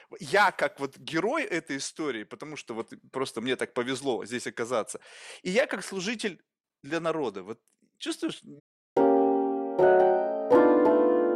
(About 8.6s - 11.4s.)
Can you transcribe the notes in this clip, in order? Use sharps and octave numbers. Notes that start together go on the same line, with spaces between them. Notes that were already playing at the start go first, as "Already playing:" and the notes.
A#3 C#4 G4
F#3 A3 D#5 F#5
G5
B3 D4 D#4 F4
A3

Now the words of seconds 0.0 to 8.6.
Я, как вот герой этой истории, потому что вот просто мне так повезло здесь оказаться, и я, как служитель для народа, вот чувствуешь,